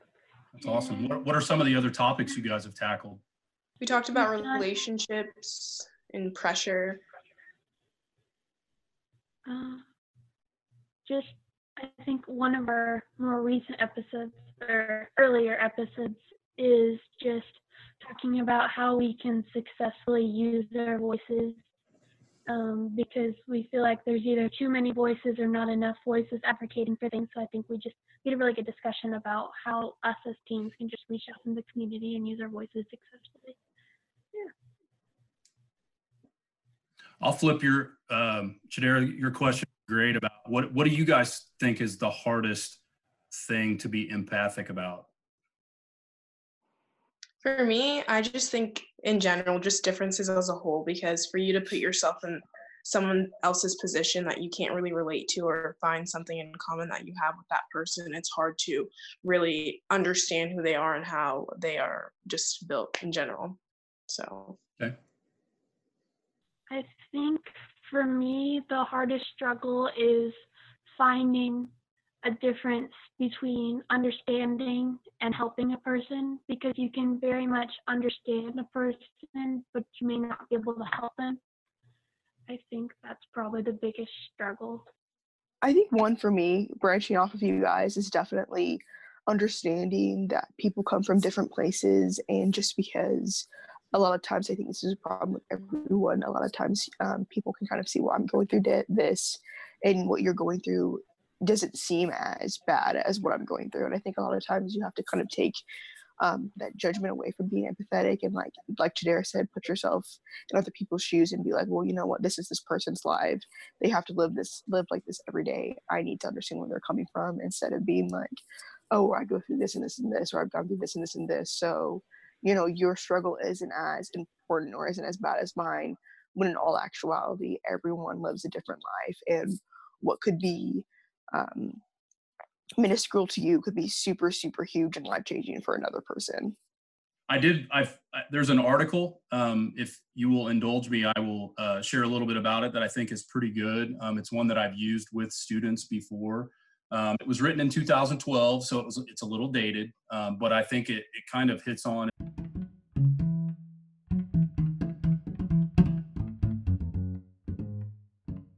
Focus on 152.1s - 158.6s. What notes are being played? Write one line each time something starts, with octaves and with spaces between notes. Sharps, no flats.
E3
E3
F#3
C#3
E3
F#3
E3
D#3
E3
E3
F#3
F#3
E3
F#3
E3
B2
A2
A2
F#2
E2
F#2
F#2
G#2
F#2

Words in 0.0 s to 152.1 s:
That's awesome. What, what are some of the other topics you guys have tackled? We talked about relationships and pressure? Uh, just, I think one of our more recent episodes or earlier episodes is just talking about how we can successfully use their voices um, because we feel like there's either too many voices or not enough voices advocating for things. So I think we just had a really good discussion about how us as teens can just reach out in the community and use our voices successfully. Yeah. I'll flip your um, Chidera, your question great about what what do you guys think is the hardest thing to be empathic about? For me, I just think in general, just differences as a whole, because for you to put yourself in someone else's position that you can't really relate to or find something in common that you have with that person, it's hard to really understand who they are and how they are just built in general. So, okay. I think for me, the hardest struggle is finding a difference between understanding and helping a person because you can very much understand a person, but you may not be able to help them. I think that's probably the biggest struggle. I think one for me, branching off of you guys, is definitely understanding that people come from different places and just because a lot of times I think this is a problem with everyone. A lot of times um, people can kind of see, well, I'm going through this, and what you're going through doesn't seem as bad as what I'm going through. And I think a lot of times you have to kind of take um, that judgment away from being empathetic and like like Chidera said, put yourself in other people's shoes and be like, well, you know what, this is this person's life. They have to live this live like this every day. I need to understand where they're coming from instead of being like, oh, I go through this and this and this, or I've gone through this and this and this. So you know your struggle isn't as important or isn't as bad as mine when in all actuality everyone lives a different life and what could be um, minuscule to you could be super super huge and life changing for another person I did. I've I, there's an article. Um, if you will indulge me, I will uh, share a little bit about it that I think is pretty good. Um, it's one that I've used with students before. Um, it was written in 2012, so it was it's a little dated, um, but I think it it kind of hits on.